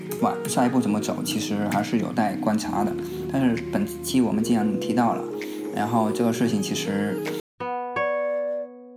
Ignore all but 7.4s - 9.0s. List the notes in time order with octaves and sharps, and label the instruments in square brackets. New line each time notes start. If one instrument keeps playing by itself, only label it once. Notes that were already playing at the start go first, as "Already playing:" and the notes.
[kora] B3
[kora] C#5 [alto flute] D5